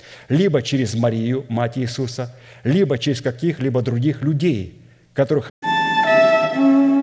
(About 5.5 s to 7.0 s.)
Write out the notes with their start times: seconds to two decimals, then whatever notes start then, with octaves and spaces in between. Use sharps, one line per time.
5.65 A5
6.07 E5
6.56 C#4